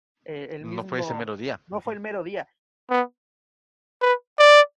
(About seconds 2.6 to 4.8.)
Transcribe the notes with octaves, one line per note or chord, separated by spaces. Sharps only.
B3
B4
D5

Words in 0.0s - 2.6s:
eh, el mismo, no fue ese mero día. No fue el mero día.